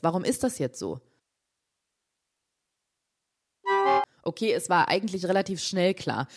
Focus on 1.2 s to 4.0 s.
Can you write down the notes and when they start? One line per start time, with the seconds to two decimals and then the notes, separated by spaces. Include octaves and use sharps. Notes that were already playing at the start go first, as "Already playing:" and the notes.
3.67 G4 B5
3.85 C#4 C6